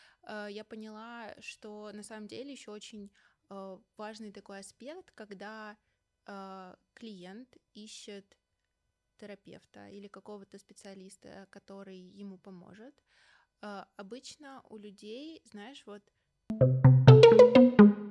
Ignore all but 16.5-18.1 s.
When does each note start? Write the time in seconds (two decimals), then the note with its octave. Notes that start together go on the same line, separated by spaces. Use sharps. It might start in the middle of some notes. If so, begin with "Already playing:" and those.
Already playing: A3
16.61 C3
16.84 C3
17.07 C3 A4
17.23 A#4
17.32 A3
17.39 B4
17.55 B3 C5
17.79 G#3